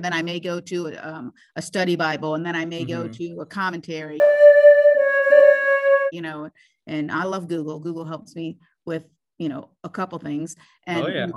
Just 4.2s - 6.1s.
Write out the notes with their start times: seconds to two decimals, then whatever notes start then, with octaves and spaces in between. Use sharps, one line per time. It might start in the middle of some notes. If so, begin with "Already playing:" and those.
Already playing: D5
4.90 D5
4.96 C#5
5.22 C#5
5.31 D5
5.41 C#5